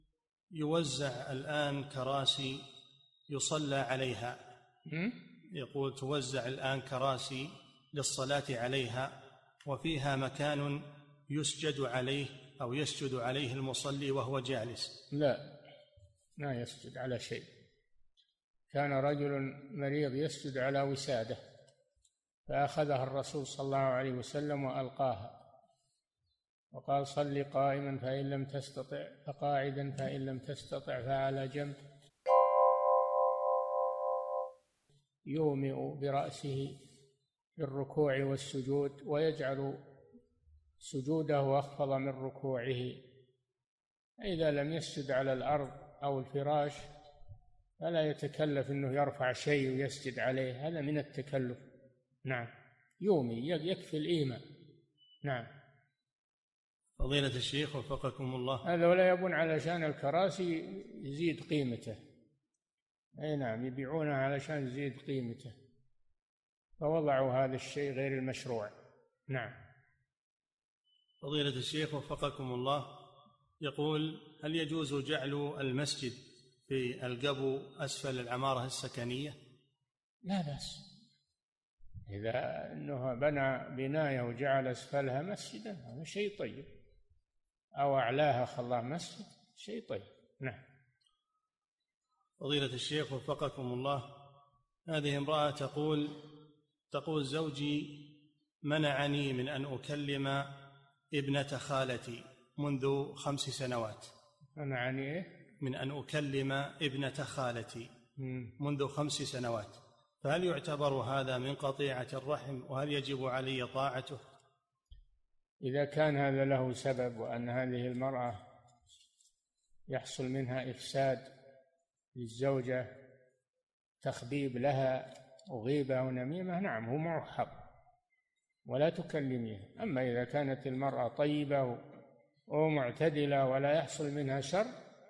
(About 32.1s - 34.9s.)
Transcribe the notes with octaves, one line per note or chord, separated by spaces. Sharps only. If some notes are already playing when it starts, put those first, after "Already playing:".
C5 D5 F5 G5 B5 C6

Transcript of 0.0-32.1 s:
يوزع الآن كراسي يصلى عليها. يقول توزع الآن كراسي للصلاة عليها وفيها مكان يسجد عليه أو يسجد عليه المصلي وهو جالس. لا ما يسجد على شيء. كان رجل مريض يسجد على وساده فأخذها الرسول صلى الله عليه وسلم وألقاها. وقال صل قائما فإن لم تستطع فقاعدا فإن لم تستطع فعلى جنب